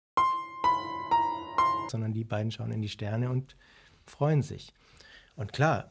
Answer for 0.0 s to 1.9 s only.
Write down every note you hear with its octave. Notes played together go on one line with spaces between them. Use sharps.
C6
B5
A#5
C6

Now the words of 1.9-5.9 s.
sondern die beiden schauen in die Sterne und freuen sich. Und klar,